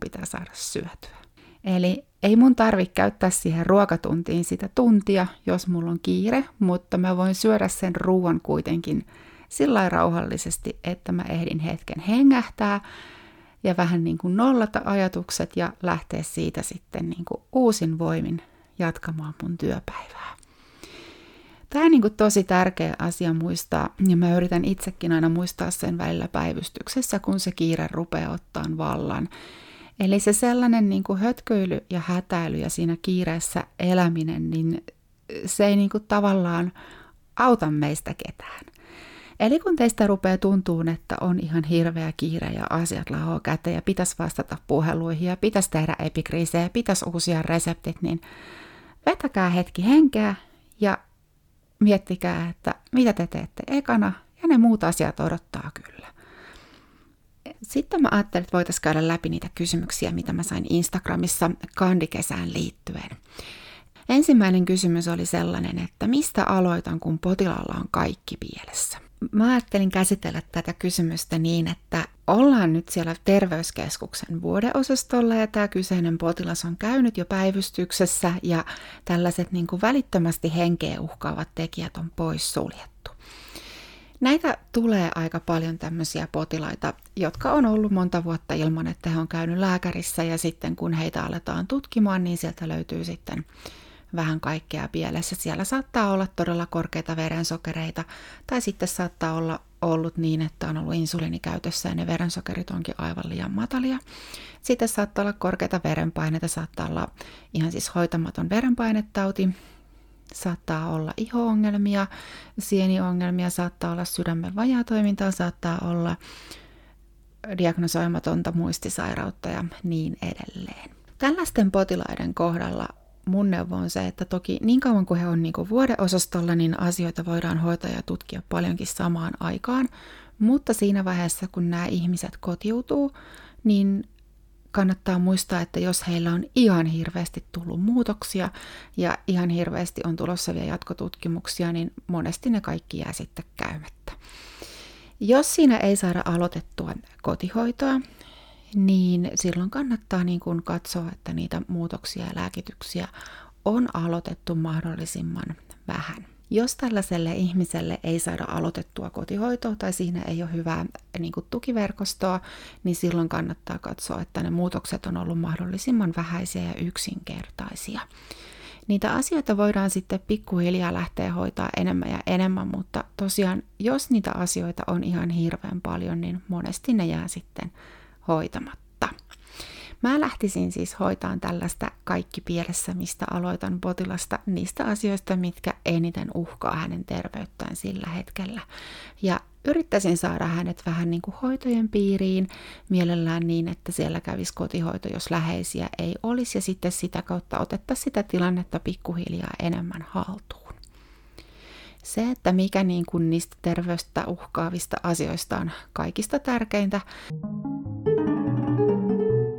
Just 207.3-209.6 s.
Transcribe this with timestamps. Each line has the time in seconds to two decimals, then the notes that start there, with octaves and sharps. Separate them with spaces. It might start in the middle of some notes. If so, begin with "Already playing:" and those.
Already playing: D#3
207.43 G#3
207.65 C#4
207.85 G#2
208.06 D#3 A4
208.18 D#4
208.26 G#3 D4
208.37 C#4
208.47 B2 C#4
208.57 D4
208.63 C#4
208.67 B2 D4
208.78 G#4
208.88 G3 A#4
209.09 B3 A4
209.19 A4
209.30 B2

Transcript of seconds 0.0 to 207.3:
pitää saada syötyä. Eli ei mun tarvi käyttää siihen ruokatuntiin sitä tuntia, jos mulla on kiire, mutta mä voin syödä sen ruoan kuitenkin sillä rauhallisesti, että mä ehdin hetken hengähtää ja vähän niin kuin nollata ajatukset ja lähteä siitä sitten niin kuin uusin voimin jatkamaan mun työpäivää. Tämä on niin kuin tosi tärkeä asia muistaa, ja mä yritän itsekin aina muistaa sen välillä päivystyksessä, kun se kiire rupeaa ottaa vallan. Eli se sellainen niin kuin hötköily ja hätäily ja siinä kiireessä eläminen, niin se ei niin kuin tavallaan auta meistä ketään. Eli kun teistä rupeaa tuntuu, että on ihan hirveä kiire ja asiat lahoaa käteen ja pitäisi vastata puheluihin ja pitäisi tehdä epikriisejä ja pitäisi uusia reseptit, niin vetäkää hetki henkeä ja miettikää, että mitä te teette ekana ja ne muut asiat odottaa kyllä. Sitten mä ajattelin, että voitaisiin käydä läpi niitä kysymyksiä, mitä mä sain Instagramissa kandikesään liittyen. Ensimmäinen kysymys oli sellainen, että mistä aloitan, kun potilaalla on kaikki pielessä? Mä ajattelin käsitellä tätä kysymystä niin, että ollaan nyt siellä terveyskeskuksen vuodeosastolla ja tämä kyseinen potilas on käynyt jo päivystyksessä ja tällaiset niin kuin välittömästi henkeä uhkaavat tekijät on pois suljettu. Näitä tulee aika paljon tämmöisiä potilaita, jotka on ollut monta vuotta ilman, että he on käynyt lääkärissä ja sitten kun heitä aletaan tutkimaan, niin sieltä löytyy sitten vähän kaikkea pielessä. Siellä saattaa olla todella korkeita verensokereita tai sitten saattaa olla ollut niin, että on ollut insuliinikäytössä ja ne verensokerit onkin aivan liian matalia. Sitten saattaa olla korkeita verenpaineita, saattaa olla ihan siis hoitamaton verenpainetauti, saattaa olla iho-ongelmia, sieniongelmia, saattaa olla sydämen vajaatoimintaa, saattaa olla diagnosoimatonta muistisairautta ja niin edelleen. Tällaisten potilaiden kohdalla mun neuvo on se, että toki niin kauan kuin he on niin vuodeosastolla, niin asioita voidaan hoitaa ja tutkia paljonkin samaan aikaan, mutta siinä vaiheessa, kun nämä ihmiset kotiutuu, niin kannattaa muistaa, että jos heillä on ihan hirveästi tullut muutoksia ja ihan hirveästi on tulossa vielä jatkotutkimuksia, niin monesti ne kaikki jää sitten käymättä. Jos siinä ei saada aloitettua kotihoitoa, niin silloin kannattaa niin kuin katsoa, että niitä muutoksia ja lääkityksiä on aloitettu mahdollisimman vähän. Jos tällaiselle ihmiselle ei saada aloitettua kotihoitoa tai siinä ei ole hyvää niin kuin tukiverkostoa, niin silloin kannattaa katsoa, että ne muutokset on ollut mahdollisimman vähäisiä ja yksinkertaisia. Niitä asioita voidaan sitten pikkuhiljaa lähteä hoitaa enemmän ja enemmän, mutta tosiaan jos niitä asioita on ihan hirveän paljon, niin monesti ne jää sitten hoitamatta. Mä lähtisin siis hoitaan tällaista kaikki pielessä, mistä aloitan potilasta niistä asioista, mitkä eniten uhkaa hänen terveyttään sillä hetkellä. Ja yrittäisin saada hänet vähän niin kuin hoitojen piiriin, mielellään niin, että siellä kävisi kotihoito, jos läheisiä ei olisi, ja sitten sitä kautta otetta sitä tilannetta pikkuhiljaa enemmän haltuun. Se, että mikä niin kuin niistä terveystä uhkaavista asioista on kaikista tärkeintä,